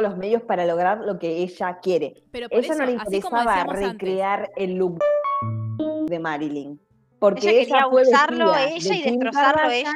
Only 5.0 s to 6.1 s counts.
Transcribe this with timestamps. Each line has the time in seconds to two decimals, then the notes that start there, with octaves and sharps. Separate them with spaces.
5.01 D5
5.24 C#6
5.42 A2
5.79 D#4